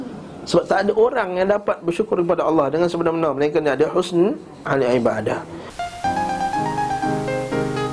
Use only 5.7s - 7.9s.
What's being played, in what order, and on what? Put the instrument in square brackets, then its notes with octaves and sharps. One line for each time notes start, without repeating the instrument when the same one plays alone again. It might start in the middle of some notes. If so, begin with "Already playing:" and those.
[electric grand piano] F5
[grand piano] G2 F3 C4 D#4 [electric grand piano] G5
[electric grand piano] G#5
G5
G5
[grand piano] C3 D#3 G#3 [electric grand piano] G#5
[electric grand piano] A#5
G#5
G5
[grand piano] C3 D#3 G#3 [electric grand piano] G5
[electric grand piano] C5
[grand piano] C3 D#3 G#3 [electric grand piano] A#4
[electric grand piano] G#4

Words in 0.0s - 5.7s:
Sebab tak ada orang yang dapat bersyukur kepada Allah dengan sebenar-benar melainkan dia ada husn al ibadah.